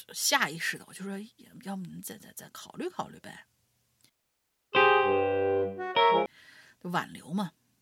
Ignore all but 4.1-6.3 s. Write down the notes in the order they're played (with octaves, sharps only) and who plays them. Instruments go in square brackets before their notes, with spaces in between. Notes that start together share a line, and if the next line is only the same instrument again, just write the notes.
[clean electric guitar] G4 C5 [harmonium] G#4
[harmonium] G2
F#4
[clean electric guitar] A#4 [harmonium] C#5 E5
[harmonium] F3 G#3